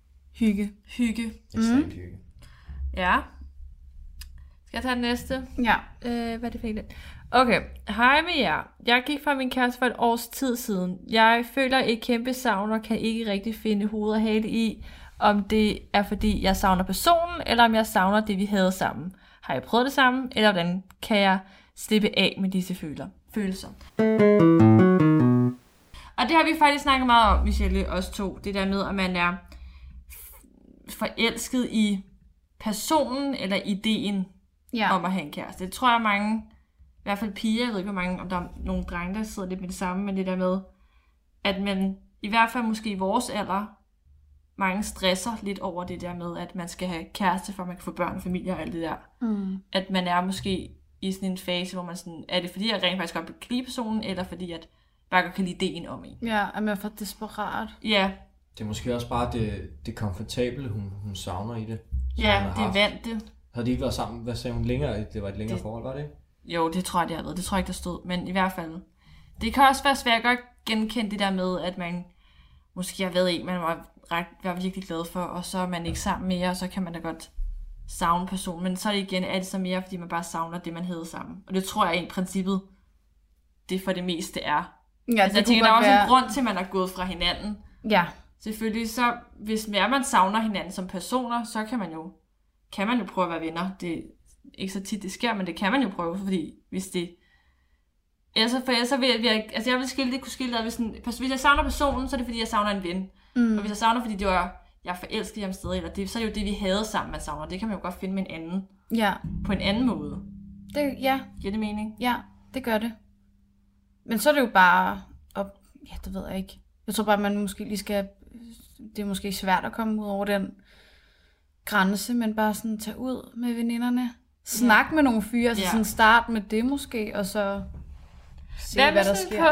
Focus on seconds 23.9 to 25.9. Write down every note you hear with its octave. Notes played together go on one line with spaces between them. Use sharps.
A3
G#3
E3
A2
F#3
D#3
B2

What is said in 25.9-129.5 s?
Og det har vi faktisk snakket meget om, Michelle, os to. Det der med, at man er forelsket i personen eller ideen Ja. om at have en kæreste. Det tror jeg mange, i hvert fald piger, jeg ved ikke, hvor mange, om der er nogle drenge, der sidder lidt med det samme, men det der med, at man, i hvert fald måske i vores alder, mange stresser lidt over det der med, at man skal have kæreste, for at man kan få børn og familie og alt det der. Mm. At man er måske i sådan en fase, hvor man sådan, er det fordi, jeg rent faktisk godt kan lide personen, eller fordi, at bare godt kan lide ideen om en. Ja, at man er for desperat. Ja, Det er måske også bare det, det komfortable, hun, hun savner i det. ja, det er haft. vant det. Havde de ikke været sammen? Hvad sagde hun længere? Det var et længere Det- forhold, var det ikke? Jo, det tror jeg, det har været. Det tror jeg ikke, der stod. Men i hvert fald. Det kan også være svært at godt genkende det der med, at man måske har været en, man var, ret, var virkelig glad for, og så er man ikke sammen mere, og så kan man da godt savne personen. Men så er det igen, det så mere, fordi man bare savner det, man havde sammen. Og det tror jeg i princippet, det for det meste er. Ja, altså, jeg tænker, der er også en grund til, at man er gået fra hinanden. Ja, Selvfølgelig, så hvis mere man savner hinanden som personer, så kan man jo, kan man jo prøve at være venner. Det ikke så tit, det sker, men det kan man jo prøve, fordi hvis det... Ellers, for ellers så vil jeg, jeg, altså jeg vil skille det, kunne skille det, hvis, en, hvis jeg savner personen, så er det fordi, jeg savner en ven. Mm. Og hvis jeg savner, fordi det var, jeg forelsket i ham stadig, eller det, så er det jo det, vi havde sammen, man savner. Det kan man jo godt finde med en anden, ja. på en anden måde. Det, ja, Giver det mening? ja, det gør det. Men så er det jo bare, op, ja, det ved jeg ikke. Jeg tror bare, man måske lige skal, det er måske svært at komme ud over den grænse, men bare sådan tage ud med veninderne. Snak ja. med nogle fyre, altså Ja. sådan start med det måske, og så se, Hvad, hvad, hvad der sådan sker.